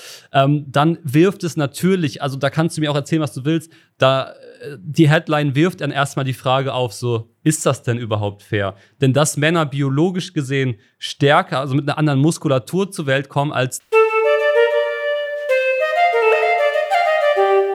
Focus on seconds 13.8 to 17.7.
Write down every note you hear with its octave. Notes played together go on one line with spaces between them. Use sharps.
A4
A4
D5
D5
A#4
D5
C5
D#5
F5
A#4
A4
D#5
F5
D5
D#5
G5
F5
D#5
D5
G4